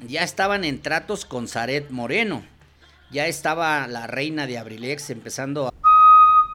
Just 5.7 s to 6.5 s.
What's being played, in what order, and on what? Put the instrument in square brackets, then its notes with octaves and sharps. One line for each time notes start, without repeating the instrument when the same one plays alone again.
[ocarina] D#6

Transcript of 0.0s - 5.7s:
Ya estaban en tratos con Zaret Moreno. Ya estaba la reina de Abrilex empezando